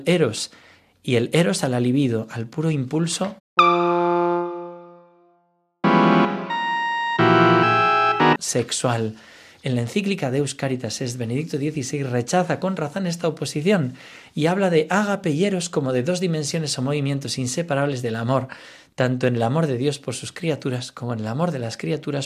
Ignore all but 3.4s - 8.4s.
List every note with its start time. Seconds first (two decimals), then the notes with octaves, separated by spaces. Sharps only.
3.59 F3 D6
5.84 E3 F3 G3 G#3 B3 C#4
6.50 A#5
7.19 A#2 E3 F3 E4 F#4 G4
7.63 G#4 E5 G5 E6
8.20 D#3 B3 D4 F#4 G#4 A#4